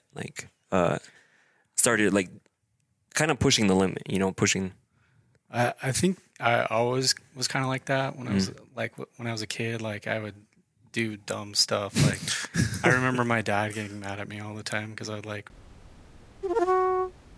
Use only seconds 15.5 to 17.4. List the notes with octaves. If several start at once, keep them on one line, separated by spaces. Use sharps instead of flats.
G4
F4
A#4
F4
F#4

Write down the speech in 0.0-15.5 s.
Like uh started like kind of pushing the limit, you know, pushing I, I think I always was kind of like that when I was like when I was a kid. Like I would do dumb stuff. Like I remember my dad getting mad at me all the time because I would like